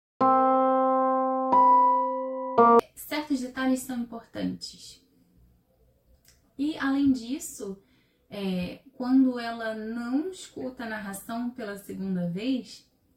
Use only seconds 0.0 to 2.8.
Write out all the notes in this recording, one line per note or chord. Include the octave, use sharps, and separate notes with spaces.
C4
B5
A#3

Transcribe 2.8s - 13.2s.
certos detalhes são importantes. E além disso, é, quando ela não escuta a narração pela segunda vez,